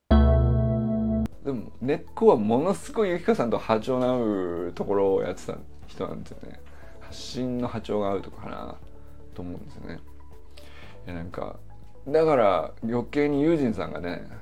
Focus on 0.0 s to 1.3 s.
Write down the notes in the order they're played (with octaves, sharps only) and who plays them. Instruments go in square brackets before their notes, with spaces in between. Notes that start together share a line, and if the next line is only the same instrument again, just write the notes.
[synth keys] C#2 B2 A3 E5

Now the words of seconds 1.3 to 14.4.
でも根っこはものすごいゆきかさんと波長の合うところをやってた人なんですよね。発信の波長が合うとかかなと思うんですよね。いやなんかだから余計にユージンさんがね